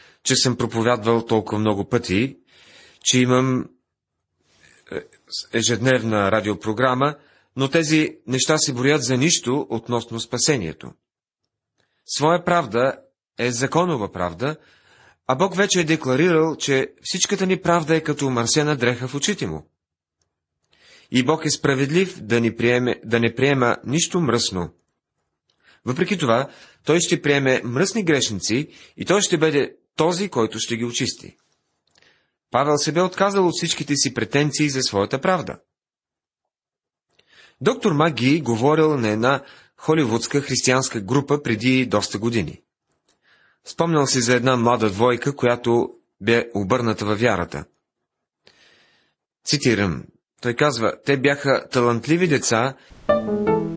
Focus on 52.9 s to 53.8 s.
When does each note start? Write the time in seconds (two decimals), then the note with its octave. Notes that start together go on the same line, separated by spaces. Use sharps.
53.09 A2 D5
53.27 G#3
53.47 E3 A4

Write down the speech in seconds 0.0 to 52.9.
че съм проповядвал толкова много пъти, че имам е, ежедневна радиопрограма, но тези неща се броят за нищо относно спасението. Своя правда е законова правда, а Бог вече е декларирал, че всичката ни правда е като марсена дреха в очите му. И Бог е справедлив да, ни приеме, да не приема нищо мръсно. Въпреки това, Той ще приеме мръсни грешници и Той ще бъде този, който ще ги очисти. Павел се бе отказал от всичките си претенции за своята правда. Доктор Маги говорил на една холивудска християнска група преди доста години. Спомнял си за една млада двойка, която бе обърната във вярата. Цитирам. Той казва, те бяха талантливи деца